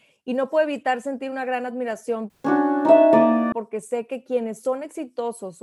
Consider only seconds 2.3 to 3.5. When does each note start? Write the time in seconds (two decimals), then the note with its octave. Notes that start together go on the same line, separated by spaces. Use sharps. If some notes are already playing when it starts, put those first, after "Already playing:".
2.44 C#4 D4 F#4
2.85 D#4 E5
3.13 A#3 D5 D#5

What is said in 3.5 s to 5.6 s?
porque sé que quienes son exitosos